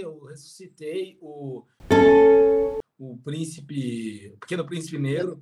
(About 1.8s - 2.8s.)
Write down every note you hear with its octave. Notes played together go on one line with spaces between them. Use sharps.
C#4 A4